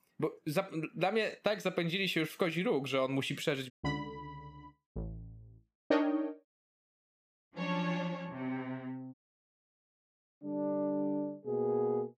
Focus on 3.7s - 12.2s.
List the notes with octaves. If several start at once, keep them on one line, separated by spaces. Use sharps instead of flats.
C#2 D3 B5
A1
D4 D#4 A#4 C#5 D#5 G5
F3 F#3 C#4 D4 C#5
C3
D3 G3 D4
B2 A#3 G#4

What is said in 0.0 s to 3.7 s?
bo za, dla mnie tak zapędzili się już w kozi róg, że on musi przeżyć,